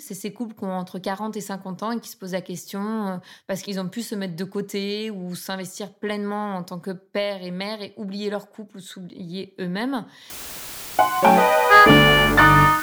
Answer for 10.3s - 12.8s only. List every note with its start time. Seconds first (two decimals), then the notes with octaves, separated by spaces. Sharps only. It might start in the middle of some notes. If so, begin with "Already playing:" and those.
10.99 F#5 C6
11.22 F#3 A3 C#4 C#5 G5 A5
11.37 B4 D#5
11.70 G#4
11.86 G1 D2 D3 A3 D5
12.37 D#4 D6 F#6 A6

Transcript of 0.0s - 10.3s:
C'est ces couples qui ont entre 40 et 50 ans et qui se posent la question euh, parce qu'ils ont pu se mettre de côté ou s'investir pleinement en tant que père et mère et oublier leur couple ou s'oublier eux-mêmes.